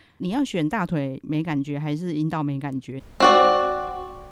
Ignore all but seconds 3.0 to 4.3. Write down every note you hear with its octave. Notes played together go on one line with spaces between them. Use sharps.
C4 F#4 D5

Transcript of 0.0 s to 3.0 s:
你要选大腿没感觉还是阴道没感觉？